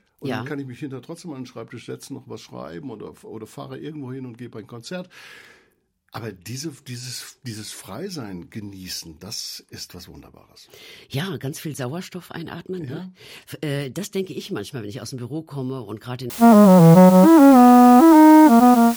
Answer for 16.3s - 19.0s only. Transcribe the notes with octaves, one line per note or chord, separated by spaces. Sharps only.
A#3
G#3
F#3
E3
F#3
F#3
E4
C#4
B3
E4
D#4
A#3
B3
A#3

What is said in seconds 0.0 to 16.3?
Und Ja. dann kann ich mich hinter trotzdem an den Schreibtisch setzen, noch was schreiben oder, oder fahre irgendwo hin und gebe ein Konzert. Aber diese, dieses, dieses Freisein genießen, das ist was Wunderbares. Ja, ganz viel Sauerstoff einatmen. Ne? F- Äh, das denke ich manchmal, wenn ich aus dem Büro komme und gerade in